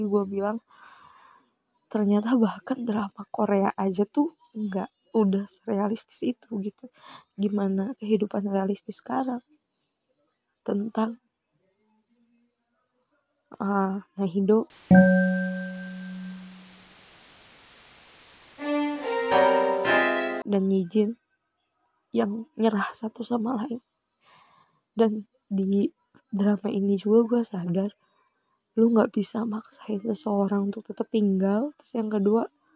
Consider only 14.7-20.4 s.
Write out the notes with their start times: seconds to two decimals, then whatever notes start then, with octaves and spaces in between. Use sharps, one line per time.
14.91 F#3 G6
18.61 D4
18.99 C4 A#4
19.31 F#3 G3 B3
19.85 G#3 C4 F4 E5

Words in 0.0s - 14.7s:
gue bilang ternyata bahkan drama Korea aja tuh nggak udah realistis itu gitu. Gimana kehidupan realistis sekarang? Tentang uh, Nahido